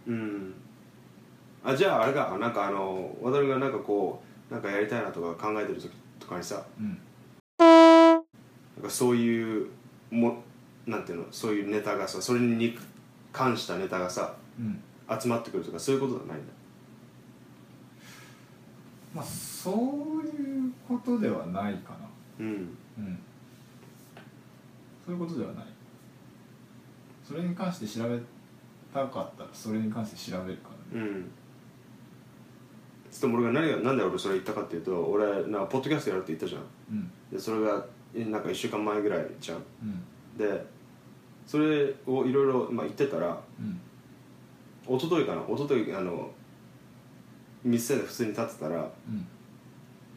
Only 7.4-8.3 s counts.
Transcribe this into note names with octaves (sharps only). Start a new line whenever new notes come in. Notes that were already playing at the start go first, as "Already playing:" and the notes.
E4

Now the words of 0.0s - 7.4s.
うん。あじゃああれか。なんかあの渡るがなんかこうなんかやりたいなとか考えてる時とかにさうん。